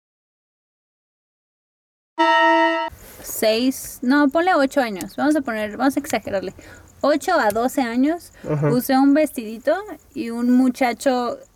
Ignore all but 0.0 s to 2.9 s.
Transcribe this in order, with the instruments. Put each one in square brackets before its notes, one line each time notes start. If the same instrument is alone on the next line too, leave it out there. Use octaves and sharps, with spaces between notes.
[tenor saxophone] E4 [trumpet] A#5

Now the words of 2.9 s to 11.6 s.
seis, no, ponle ocho años, vamos a poner, vamos a exagerarle, ocho a 12 años, Ajá. usé un vestidito y un muchacho